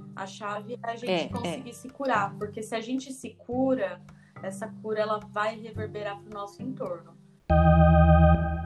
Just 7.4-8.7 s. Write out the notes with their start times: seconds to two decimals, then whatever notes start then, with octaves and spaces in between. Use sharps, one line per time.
7.50 D#2 E3 D#5 G5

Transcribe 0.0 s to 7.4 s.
A chave é a gente é, é. conseguir é. se curar. Porque se a gente se cura, essa cura ela vai reverberar para o nosso entorno.